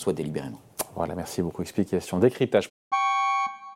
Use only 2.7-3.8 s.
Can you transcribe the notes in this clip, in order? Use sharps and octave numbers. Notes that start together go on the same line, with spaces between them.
G5 C#6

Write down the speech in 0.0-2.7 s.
soit délibérément. Voilà, merci beaucoup. Explication, décryptage,